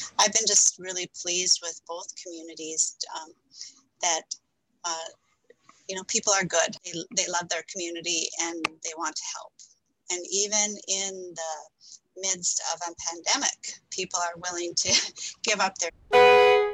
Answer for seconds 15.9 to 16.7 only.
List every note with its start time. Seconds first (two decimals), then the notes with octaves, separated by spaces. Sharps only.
16.12 G#4 B4 F#5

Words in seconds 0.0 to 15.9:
I've been just really pleased with both communities um, that. Uh, you know, people are good. They, they love their community and they want to help. And even in the midst of a pandemic, people are willing to give up their